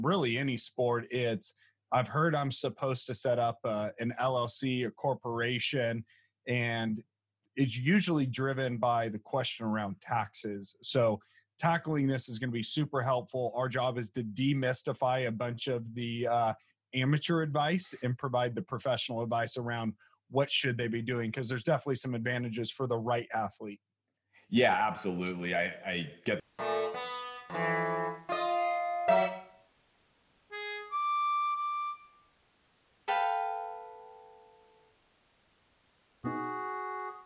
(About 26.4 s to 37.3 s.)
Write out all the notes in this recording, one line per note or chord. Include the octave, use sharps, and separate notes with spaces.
A#2 A3
B3
F2 E3
F4 D#5
F#3 E5
G#4
D6
D6
A4 B4 F5 G5
B2 B3 D#4 F#4 G#4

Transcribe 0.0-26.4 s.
really any sport, it's I've heard I'm supposed to set up uh, an LLC, a corporation, and it's usually driven by the question around taxes. So tackling this is going to be super helpful. Our job is to demystify a bunch of the uh, amateur advice and provide the professional advice around what should they be doing because there's definitely some advantages for the right athlete yeah absolutely I, I get